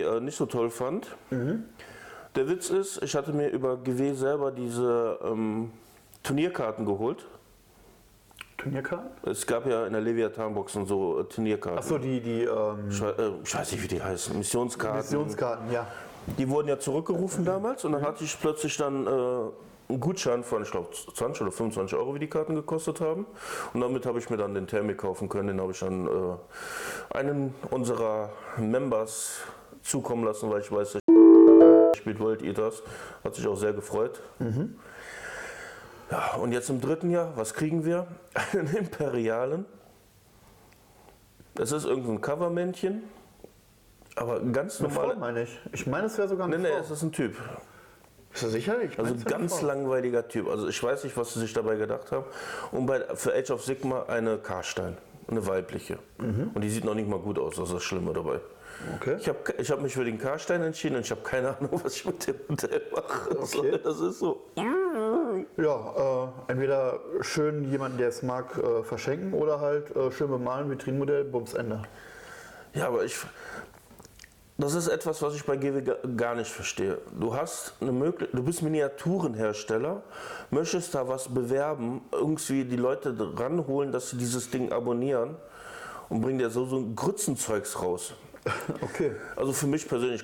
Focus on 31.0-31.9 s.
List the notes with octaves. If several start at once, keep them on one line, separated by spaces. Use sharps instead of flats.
E4
A4
G4
E4 A4
A4 D5
B4 E5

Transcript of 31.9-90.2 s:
spielt World Eaters. Hat sich auch sehr gefreut. Ja, und jetzt im dritten Jahr, was kriegen wir? Einen Imperialen. Das ist irgendein Covermännchen. Aber ganz Eine Frau normal. meine ich. Ich meine, es wäre sogar Nee, nee, Frau. es ist ein Typ. Bist du sicher? Ich Also ganz Frau. langweiliger Typ. Also ich weiß nicht, was sie sich dabei gedacht haben. Und bei, für Age of Sigma eine Karstein, eine weibliche. Und die sieht noch nicht mal gut aus, das ist das Schlimme dabei. Okay. Ich habe ich hab mich für den Karstein entschieden und ich habe keine Ahnung, was ich mit dem Modell mache. Okay. Das ist so. Ja, äh, entweder schön jemanden, der es mag, äh, verschenken oder halt äh, schön bemalen, Vitrinenmodell, Bums Ende. Ja, aber ich. Das ist etwas, was ich bei GW ga- gar nicht verstehe. Du hast eine Möglichkeit, du bist Miniaturenhersteller, möchtest da was bewerben, irgendwie die Leute ranholen, dass sie dieses Ding abonnieren und bringen dir so, so ein Grützenzeugs raus. Okay. Also für mich persönlich